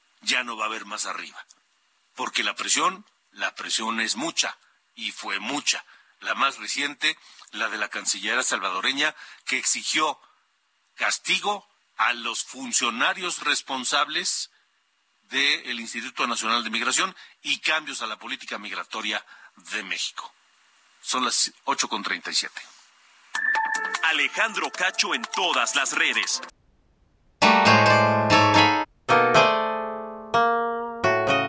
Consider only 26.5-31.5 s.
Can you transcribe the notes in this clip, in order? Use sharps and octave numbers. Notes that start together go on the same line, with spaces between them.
G3 A3 A#3 F#4
A2 G#3 A3 C5 C#5
C5 D5
G#2 A3 A4 C#5
D#4 A4 F5 G#5 B5
B2 A#3 D#4 A4
A3 G#4 C5 D5 G#5
A#3
A2 F#4
C#3 F#4 D#5